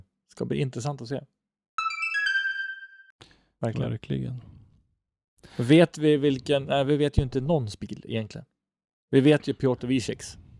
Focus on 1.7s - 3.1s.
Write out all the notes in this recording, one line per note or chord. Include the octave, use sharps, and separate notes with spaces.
E6
D7
E7
G#6
G6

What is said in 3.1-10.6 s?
Verkligen. Verkligen. Vet vi vilken, nej, vi vet ju inte någons bil egentligen. Vi vet ju Piotr Wiesieks.